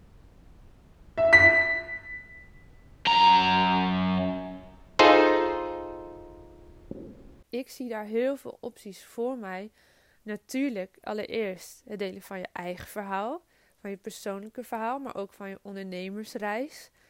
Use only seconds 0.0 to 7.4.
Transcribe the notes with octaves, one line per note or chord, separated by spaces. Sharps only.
E5
B6
F#2 A#5
D#4 F4 G#4 A4 C5